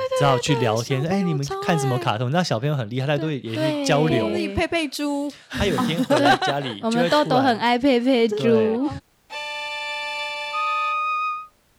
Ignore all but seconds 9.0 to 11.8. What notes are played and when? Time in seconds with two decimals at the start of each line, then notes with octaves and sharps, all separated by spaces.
9.30 D5 A5
10.54 D#6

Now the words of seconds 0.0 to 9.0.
只好去聊天。哎，你们看什么卡通？你知道小朋友很厉害，他都会也去交流。佩佩猪，他有一天回来家里， 我们豆豆很爱佩佩猪。